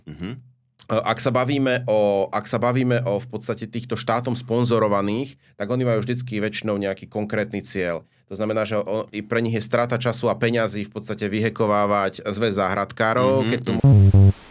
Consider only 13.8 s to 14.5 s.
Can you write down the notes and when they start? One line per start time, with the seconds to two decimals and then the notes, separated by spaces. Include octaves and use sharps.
13.84 C#3
13.92 G#2
13.99 G2
14.14 G2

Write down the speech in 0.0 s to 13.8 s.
Mhm. Uh, Ak sa bavíme o, ak sa bavíme o v podstate týchto štátom sponzorovaných, tak oni majú vždycky väčšinou nejaký konkrétny cieľ. To znamená, že o, i pre nich je strata času a peňazí v podstate vyhekovávať zväz záhradkárov, Mhm, keď tu mhm.